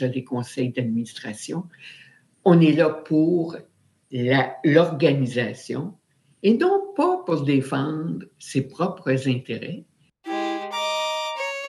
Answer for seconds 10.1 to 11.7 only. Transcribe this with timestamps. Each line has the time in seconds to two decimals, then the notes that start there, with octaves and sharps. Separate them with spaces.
10.26 G#3 E4 G4
10.72 D#5 A#5 D6
11.37 C#5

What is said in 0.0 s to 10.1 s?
à des conseils d'administration, on est là pour l'organisation et non pas pour défendre ses propres intérêts